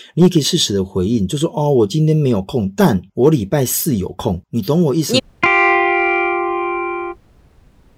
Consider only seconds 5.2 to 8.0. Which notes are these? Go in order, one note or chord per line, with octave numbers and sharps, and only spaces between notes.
F4 G4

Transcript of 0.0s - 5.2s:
你也可以适时的回应，就说，哦，我今天没有空，但我礼拜四有空。你懂我意思吗？